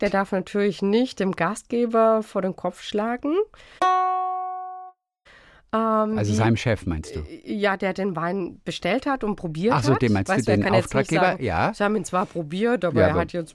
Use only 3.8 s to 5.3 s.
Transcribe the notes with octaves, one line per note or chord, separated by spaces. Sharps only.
F#4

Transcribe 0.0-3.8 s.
Er darf natürlich nicht dem Gastgeber vor den Kopf schlagen.